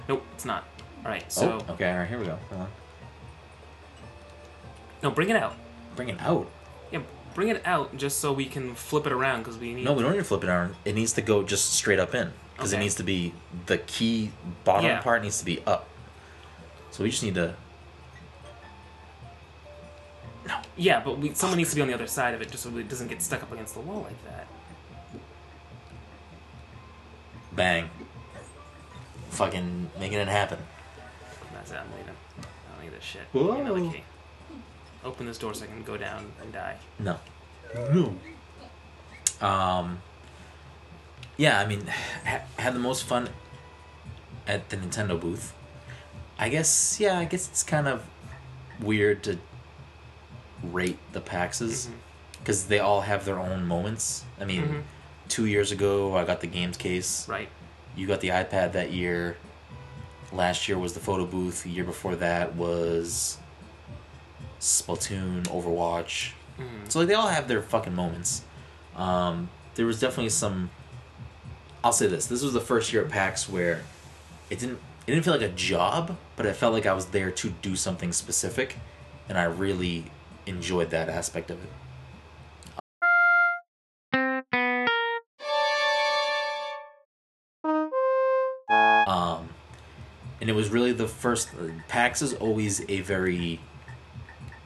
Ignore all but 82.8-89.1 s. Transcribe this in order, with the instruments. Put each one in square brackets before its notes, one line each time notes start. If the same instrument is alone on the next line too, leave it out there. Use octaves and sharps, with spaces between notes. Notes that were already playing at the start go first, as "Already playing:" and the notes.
[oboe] F5
[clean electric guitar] C4
B3
A#4
[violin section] C#5 D5 A5 C#6 D6
[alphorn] D#4
C5
[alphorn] A2 [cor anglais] G#5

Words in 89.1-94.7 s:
Um, and it was really the first. PAX is always a very.